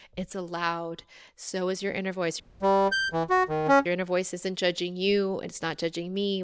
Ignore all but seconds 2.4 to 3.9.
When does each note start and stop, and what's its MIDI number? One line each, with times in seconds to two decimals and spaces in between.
2.62 2.88 55
2.92 3.08 91
3.13 3.23 52
3.30 3.43 66
3.49 3.67 51
3.68 3.79 61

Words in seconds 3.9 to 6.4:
Your inner voice isn't judging you, it's not judging me.